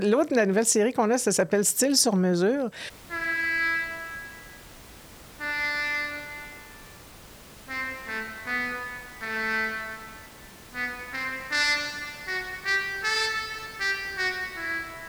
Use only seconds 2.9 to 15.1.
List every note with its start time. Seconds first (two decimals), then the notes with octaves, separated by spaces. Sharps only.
3.11 E4
5.41 D4
7.69 C4
8.07 A3
8.46 B3
9.22 A3
10.75 B3
11.13 C4
11.51 D4
12.27 F#4
12.65 G4
13.04 A4
13.80 G4
14.18 F#4
14.56 E4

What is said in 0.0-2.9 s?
L'autre, la nouvelle série qu'on a, ça s'appelle Style sur mesure.